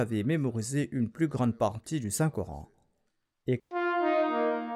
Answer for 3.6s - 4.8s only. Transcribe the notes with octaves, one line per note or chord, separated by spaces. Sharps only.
F4
D#4
A#3